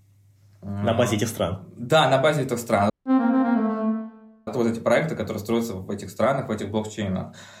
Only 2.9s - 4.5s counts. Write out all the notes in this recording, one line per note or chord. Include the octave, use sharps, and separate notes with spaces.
C4
A#3
C4
A#3
A3
A3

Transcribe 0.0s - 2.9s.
на базе этих стран. Да, на базе этих стран.